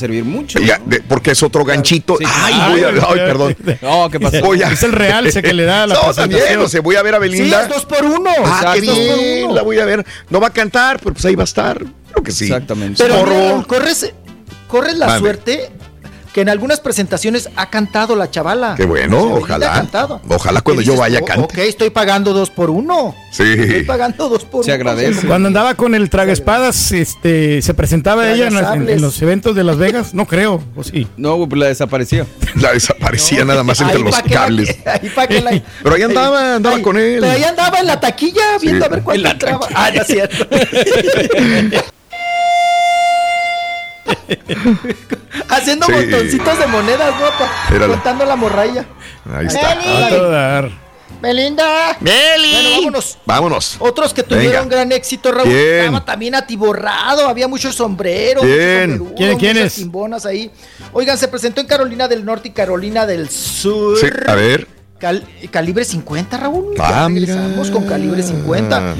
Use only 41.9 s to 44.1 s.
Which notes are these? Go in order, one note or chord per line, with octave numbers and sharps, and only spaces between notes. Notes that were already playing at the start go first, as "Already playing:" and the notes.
F5